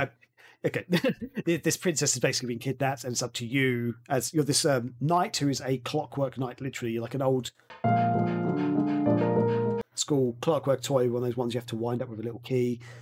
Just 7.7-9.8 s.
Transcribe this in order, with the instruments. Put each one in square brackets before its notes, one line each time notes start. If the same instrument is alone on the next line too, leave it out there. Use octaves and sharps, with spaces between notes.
[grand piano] A#2 F3 G#3 F5
A#2 F3 G#3
D3 F#3
D3 G#3
A#2 F3 G#3 D5
A#4
A#2 G#3 A#4
G#3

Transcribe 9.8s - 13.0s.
school clockwork toy, one of those ones you have to wind up with a little key,